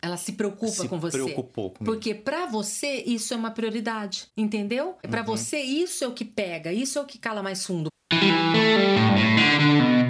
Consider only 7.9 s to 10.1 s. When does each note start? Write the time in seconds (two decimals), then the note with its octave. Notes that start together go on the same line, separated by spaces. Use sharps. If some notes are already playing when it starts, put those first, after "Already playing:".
8.12 E3
8.21 G3
8.29 E3
8.54 A3
8.76 G3
8.96 A2
9.09 G2
9.17 A2
9.37 D3
9.59 D3
9.79 B2